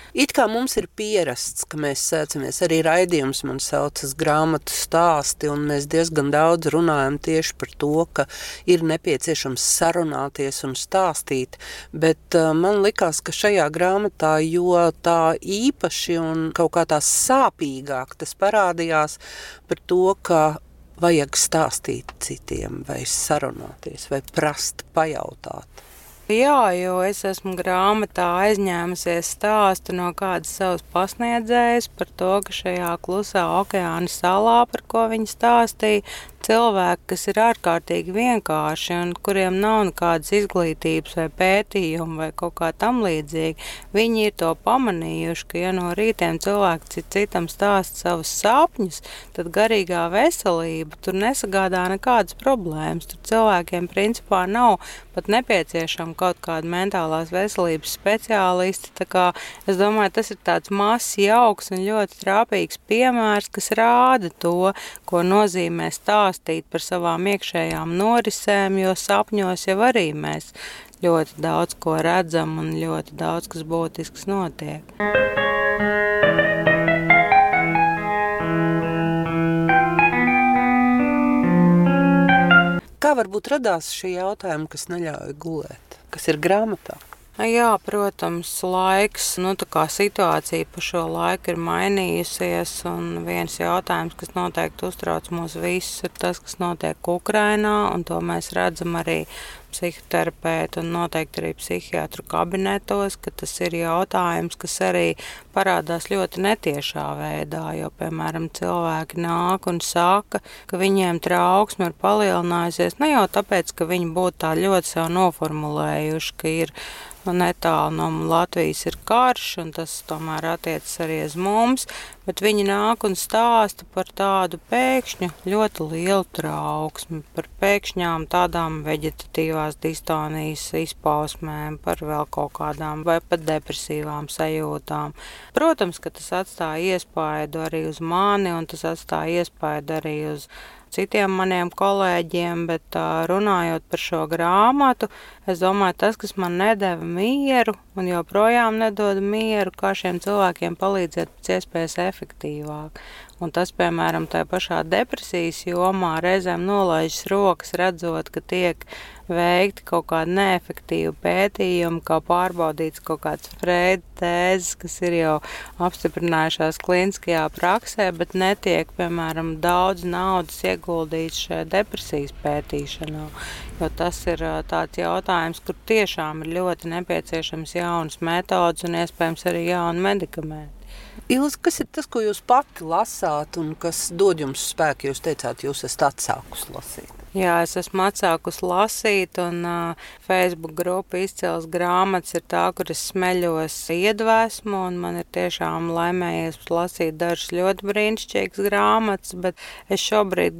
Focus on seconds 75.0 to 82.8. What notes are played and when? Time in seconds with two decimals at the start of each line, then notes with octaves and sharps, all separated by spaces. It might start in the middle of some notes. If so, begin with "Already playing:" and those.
Already playing: G#3
75.15 C5
75.37 G#3 C#5
75.80 G#3
76.23 E3 D5
76.39 D5
76.44 D#5
76.66 E3 D#5
76.88 E5
77.10 G#3 F5
77.32 G5
77.53 E3 F#5
77.75 G#5
77.97 G#3
78.40 E3
78.82 E3
79.26 E3
79.69 F4 G5
79.99 G#5
80.13 B3
80.27 G5
80.56 B3
80.99 D4
81.43 F3
81.86 C#4
82.29 F3 G5
82.51 F5